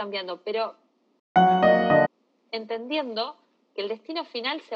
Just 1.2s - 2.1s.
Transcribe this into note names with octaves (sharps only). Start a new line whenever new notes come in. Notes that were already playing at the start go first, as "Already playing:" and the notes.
F#3 F#5
A#3 D#5
D3 D#5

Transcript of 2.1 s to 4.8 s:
entendiendo que el destino final se